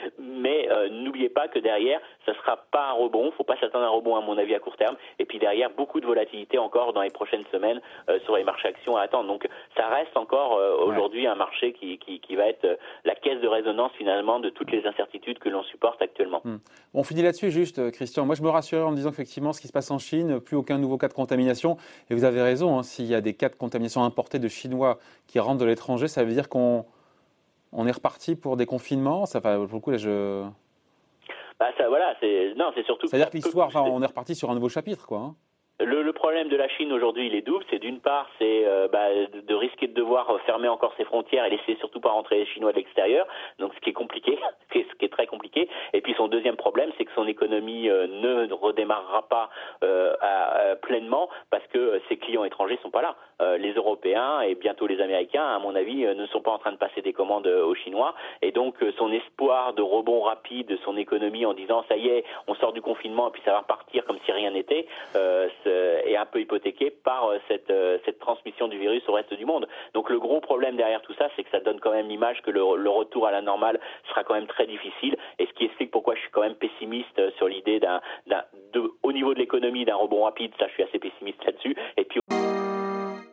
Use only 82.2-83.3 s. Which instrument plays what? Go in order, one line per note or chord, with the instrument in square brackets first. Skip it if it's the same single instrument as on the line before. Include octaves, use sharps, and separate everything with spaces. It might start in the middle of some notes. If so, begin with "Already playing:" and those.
[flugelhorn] G3 [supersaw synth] A#3 D#5 C7 [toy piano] E4 G4 F#5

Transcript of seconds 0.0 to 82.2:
Mais n'oubliez pas que derrière, ça sera pas un rebond. Faut pas s'attendre à un rebond à mon avis à court terme. Et puis derrière, beaucoup de volatilité encore dans les prochaines semaines sur les marchés actions à attendre. Donc ça reste encore aujourd'hui un marché qui, qui, qui, va être euh, la caisse de résonance finalement de toutes les incertitudes que l'on supporte actuellement. Hmm. On finit là-dessus juste, euh, Christian. Moi, je me rassure en me disant qu'effectivement, ce qui se passe en Chine, plus aucun nouveau cas de contamination. Et vous avez raison, hein, s'il y a des cas de contamination importés de Chinois qui rentrent de l'étranger, ça veut dire qu'on on est reparti pour des confinements. Ça, pour le coup, là, je. Bah ça, voilà, c'est non, c'est surtout. C'est-à-dire que l'histoire, enfin, on est reparti sur un nouveau chapitre, quoi. Hein. Le, le, problème de la Chine aujourd'hui, il est double. C'est d'une part, c'est euh, bah, de risquer de devoir fermer encore ses frontières et laisser surtout pas rentrer les Chinois de l'extérieur. Donc, ce qui est compliqué, ce qui est très compliqué. Et puis, son deuxième problème, c'est que son économie euh, ne redémarrera pas euh, pleinement parce que ses clients étrangers sont pas là. Les Européens et bientôt les Américains, à mon avis, ne sont pas en train de passer des commandes aux Chinois. Et donc, son espoir de rebond rapide de son économie en disant ça y est, on sort du confinement et puis ça va repartir comme si rien n'était euh, est un peu hypothéqué par euh, cette, euh, cette transmission du virus au reste du monde. Donc le gros problème derrière tout ça, c'est que ça donne quand même l'image que le, le, retour à la normale sera quand même très difficile, et ce qui explique pourquoi je suis quand même pessimiste sur l'idée d'un, au niveau de l'économie d'un rebond rapide, ça je suis assez pessimiste là-dessus, et puis